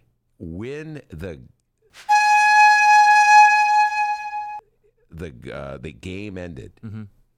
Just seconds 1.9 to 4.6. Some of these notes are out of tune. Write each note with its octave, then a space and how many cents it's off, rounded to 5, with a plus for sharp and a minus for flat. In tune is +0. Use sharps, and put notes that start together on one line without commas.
G#5 +20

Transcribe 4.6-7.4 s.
the uh, the game ended,